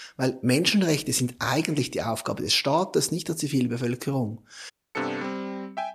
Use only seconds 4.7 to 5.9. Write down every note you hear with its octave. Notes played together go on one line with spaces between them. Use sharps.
G2 C3 B3 D4 A4 C#7
G3 C4
E5 G5 G#5